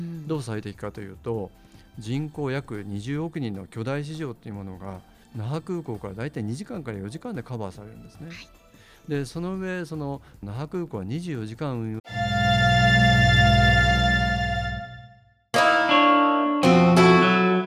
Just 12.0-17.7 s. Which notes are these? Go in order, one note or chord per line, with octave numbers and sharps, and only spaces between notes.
B1 G#2 F5 A6
A#3 D#4 E4
D4 C#5
F2 B2 C4 F#4
E4 F#4 A4
F#3